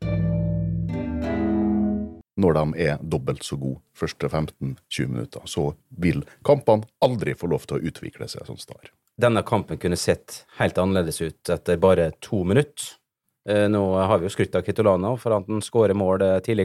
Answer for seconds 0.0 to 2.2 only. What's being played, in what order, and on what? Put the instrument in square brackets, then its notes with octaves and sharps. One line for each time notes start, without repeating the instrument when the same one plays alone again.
[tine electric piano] B1 G#2 E3 [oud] D5
[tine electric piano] D#2 B3 [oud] G3 D4
[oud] G#2 G#3 E4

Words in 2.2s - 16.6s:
når de er dobbelt så gode første 15-20 minutter. Så vil kampene aldri få lov til å utvikle seg sånn som det har. Denne kampen kunne sett helt annerledes ut etter bare to minutter. Eh, nå har vi jo skrytt av Kitolano for at han skårer mål eh, tidlig